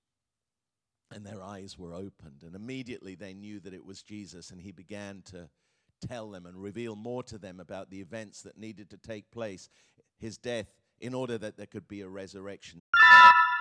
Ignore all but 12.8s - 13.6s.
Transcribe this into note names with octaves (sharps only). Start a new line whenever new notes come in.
B5 E6 F6 A6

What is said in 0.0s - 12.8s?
And their eyes were opened. And immediately they knew that it was Jesus. And he began to tell them and reveal more to them about the events that needed to take place his death, in order that there could be a resurrection.